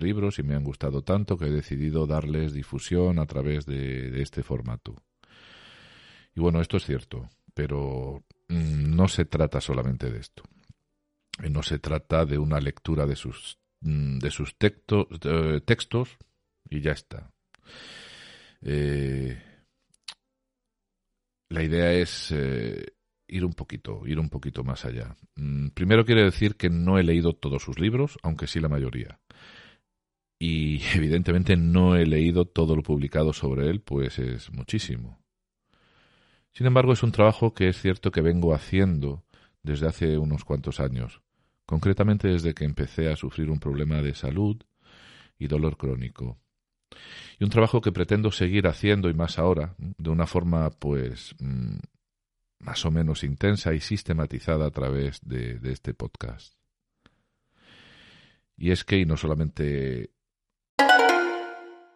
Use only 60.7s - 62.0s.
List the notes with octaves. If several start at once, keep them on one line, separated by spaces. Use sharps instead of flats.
C#4
F#5
A#4
F4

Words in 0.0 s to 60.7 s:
libros y me han gustado tanto que he decidido darles difusión a través de este formato. Y bueno, esto es cierto, pero mm, no se trata solamente de esto. No se trata de una lectura de sus, mm, de sus textos y ya está. Eh, la idea es eh, ir un poquito, ir un poquito más allá. Mm, primero quiero decir que no he leído todos sus libros, aunque sí la mayoría. Y evidentemente no he leído todo lo publicado sobre él, pues es muchísimo. Sin embargo, es un trabajo que es cierto que vengo haciendo desde hace unos cuantos años concretamente desde que empecé a sufrir un problema de salud y dolor crónico. Y un trabajo que pretendo seguir haciendo y más ahora, de una forma pues mm, más o menos intensa y sistematizada a través de, este podcast. Y es que, y no solamente